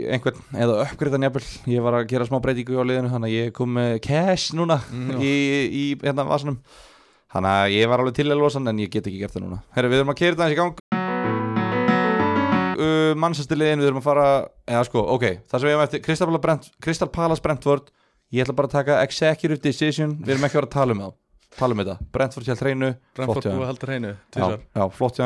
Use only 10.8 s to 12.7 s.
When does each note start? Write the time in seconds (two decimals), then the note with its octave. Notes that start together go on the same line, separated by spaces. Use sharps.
10.92 F#3
11.08 B3
11.24 A2
11.39 A2
11.56 F#3
11.72 B3
11.88 F#3
12.04 A3
12.19 G2
12.36 C#4
12.52 F#3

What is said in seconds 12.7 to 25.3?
Uh, mannsæstiliðin, við erum að fara eða sko, ok, það sem við erum eftir Crystal Palace Brentford. Ég ætla bara að taka executive decision. Við erum ekki að vera að tala um það tala um þetta, Brentford hjá hreinu Brentford búið að halda hreinu já, já, flott hjá